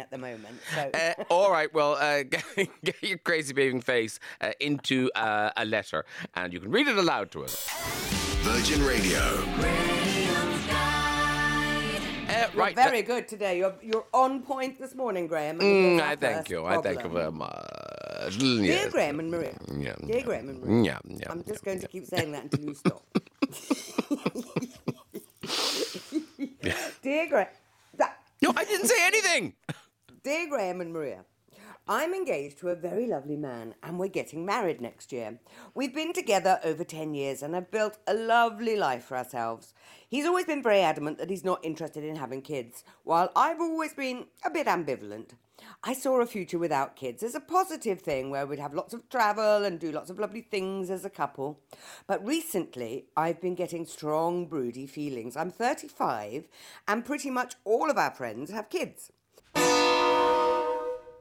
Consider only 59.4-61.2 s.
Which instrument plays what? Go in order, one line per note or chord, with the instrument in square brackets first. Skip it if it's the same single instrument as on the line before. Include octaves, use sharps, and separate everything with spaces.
[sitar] B3 D4 [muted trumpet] D#4 [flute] F4 [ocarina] B4